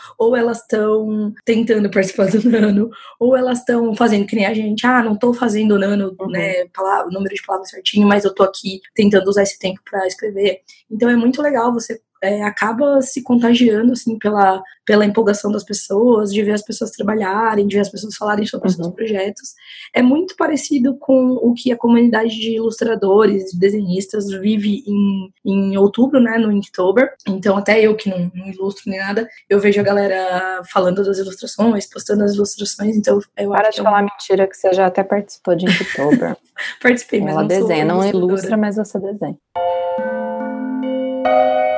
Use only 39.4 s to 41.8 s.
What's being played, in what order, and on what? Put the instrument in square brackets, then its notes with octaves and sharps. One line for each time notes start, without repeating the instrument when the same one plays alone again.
[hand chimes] C5 [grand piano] F5 A5
[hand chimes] A3
C4
C5
[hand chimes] C5 [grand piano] D#5 F#5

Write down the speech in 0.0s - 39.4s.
ou elas estão tentando participar do nano, ou elas estão fazendo que nem a gente, ah, não estou fazendo nano, uhum. né, palavra, número de palavras certinho, mas eu estou aqui tentando usar esse tempo para escrever. Então é muito legal você é, acaba se contagiando assim pela, pela empolgação das pessoas, de ver as pessoas trabalharem, de ver as pessoas falarem sobre uhum. seus projetos. É muito parecido com o que a comunidade de ilustradores, de desenhistas vive em, em outubro, né, no Inktober. Então, até eu que não, não ilustro nem nada, eu vejo a galera falando das ilustrações, postando as ilustrações, então eu Para de falar é um... mentira que você já até participou de Inktober. Participei, mas Ela não desenha, não ilustra, mas você desenha.